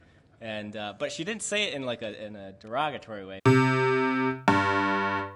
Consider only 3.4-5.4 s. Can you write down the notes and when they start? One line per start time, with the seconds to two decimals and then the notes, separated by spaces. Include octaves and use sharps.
3.45 C3
4.48 G2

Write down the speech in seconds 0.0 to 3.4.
And uh, but she didn't say it in like a in a derogatory way.